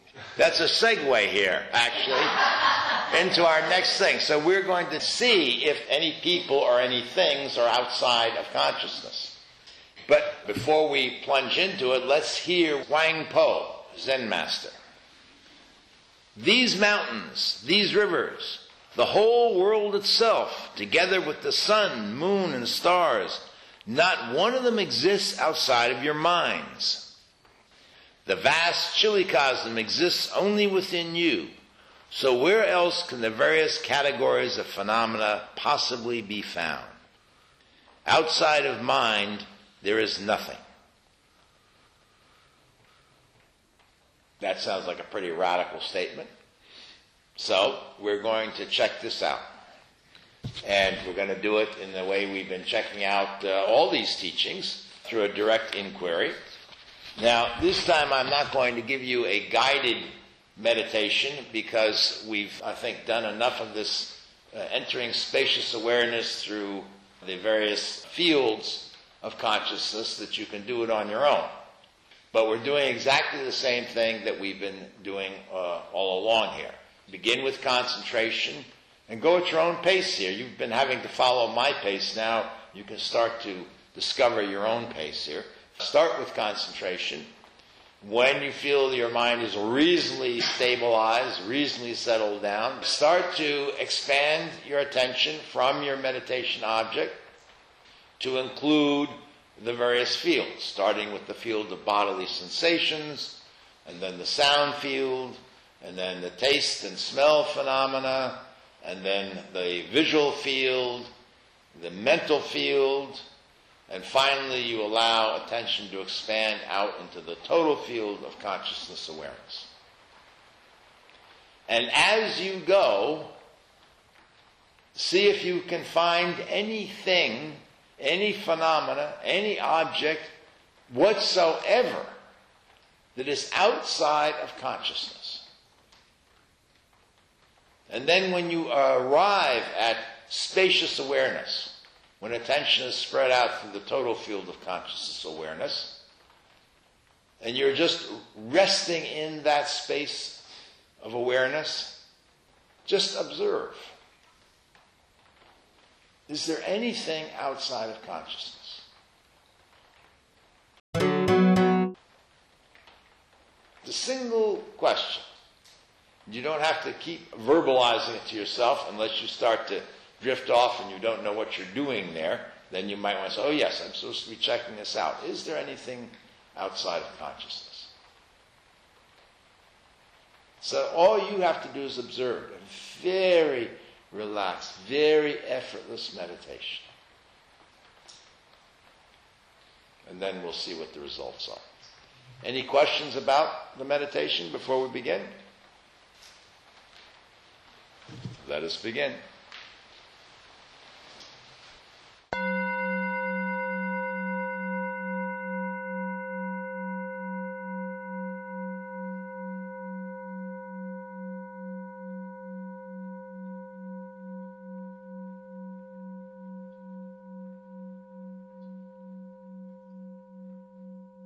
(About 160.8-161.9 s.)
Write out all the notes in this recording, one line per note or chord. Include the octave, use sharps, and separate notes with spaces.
E3
D3 F#3
F#3 B3
F#3 B3